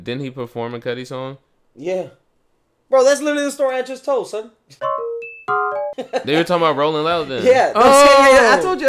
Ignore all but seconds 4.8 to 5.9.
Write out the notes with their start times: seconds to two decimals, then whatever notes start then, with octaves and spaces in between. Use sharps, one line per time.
4.81 C#5 D#5 C6 C#6 E6
4.98 A#4
5.22 E7
5.48 G#4 F#5 C6 D6 D#6 F6
5.72 D5 G#5